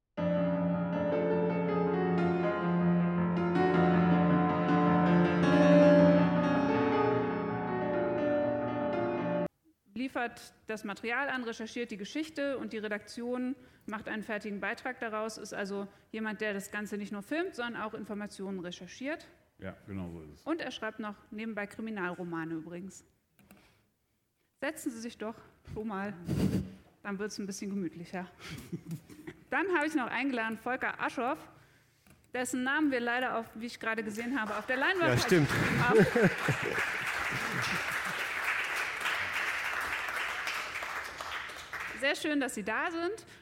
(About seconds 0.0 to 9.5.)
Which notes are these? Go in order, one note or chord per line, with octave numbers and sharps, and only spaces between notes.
F2 D4
C#3
F2
C#3
F1 D4
F3 A4
F1 A4
C#3 A4
F2 G#4
F3
F#4
F2
F4
F2
F3 G#3
F3
F2
F3
F1
F1 F4
D3 F#4
F2 F4
F1
D3
D3
F2
D3
F1
F3
F3
D3 C#4
D4
F3 C#4
D4
F3 C#4
F2
B2 D4
B2
C#4
C#2
A4
B2
B2 G#4
B2
C#2
B2
C#2 F#4
B2 D4
F4
C#2
D4
B2
B2
B2
D4
C#2
F4
B2
F3 D4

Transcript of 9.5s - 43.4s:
liefert das Material an, recherchiert die Geschichte und die Redaktion macht einen fertigen Beitrag daraus, ist also jemand, der das Ganze nicht nur filmt, sondern auch Informationen recherchiert. Ja, genau so ist es. Und er schreibt noch nebenbei Kriminalromane übrigens. Setzen Sie sich doch schon mal, dann wird es ein bisschen gemütlicher. Dann habe ich noch eingeladen Volker Aschoff, dessen Namen wir leider, auf, wie ich gerade gesehen habe, auf der Leinwand ja, stimmt. haben. Sehr schön, dass Sie da sind.